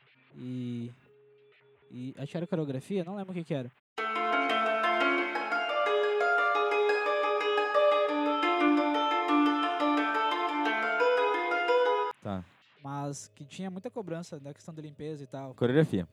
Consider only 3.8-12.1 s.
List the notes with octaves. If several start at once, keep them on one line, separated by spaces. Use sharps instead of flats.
A3
F4
C#4
A3
A3
F4
C#4
A3
G#5
F5
D5
G#4
G#5
F5
D5
G#4
G#4
G#5
D5
G#4
G#4
G#5
D5
G#4
D4
A4
F4
D4
D4
A4
F4
D4
A4
F4
D4
A3
A4
F4
D4
A3
F5
B4
G#4
F4
F5
B4
G#4